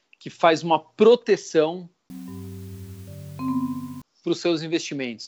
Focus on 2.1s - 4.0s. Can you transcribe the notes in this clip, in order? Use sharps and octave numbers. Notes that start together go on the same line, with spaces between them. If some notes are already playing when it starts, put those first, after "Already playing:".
Already playing: F#3 C4
G2
F2
D3
C4
F3 B3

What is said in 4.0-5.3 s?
para os seus investimentos.